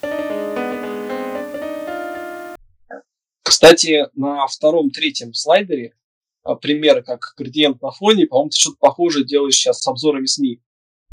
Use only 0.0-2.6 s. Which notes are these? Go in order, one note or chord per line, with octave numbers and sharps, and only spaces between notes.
D4
D#4
D4
G#3
B3
B3
G#3
C4
D4
D4
D#4
F4
F4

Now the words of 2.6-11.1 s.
Кстати, на втором-третьем слайдере а, примеры как градиент на фоне, по-моему, ты что-то похожее делаешь сейчас с обзорами СМИ